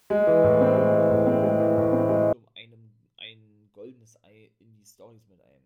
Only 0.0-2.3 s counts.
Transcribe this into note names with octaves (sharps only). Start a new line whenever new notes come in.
G#3
E3
A2
C4
G#3
E3
A2
C4
G#3
E3
A2
C4
G#3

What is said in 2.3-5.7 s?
um einem, ein goldenes Ei in die Stories mit ein.